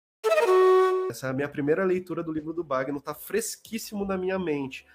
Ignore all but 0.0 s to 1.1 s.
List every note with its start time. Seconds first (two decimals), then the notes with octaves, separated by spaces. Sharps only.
0.24 A4
0.30 E5
0.36 D#5
0.41 A#4
0.47 F#4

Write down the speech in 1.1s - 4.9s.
Essa é a minha primeira leitura do livro do Bagno, tá fresquíssimo na minha mente.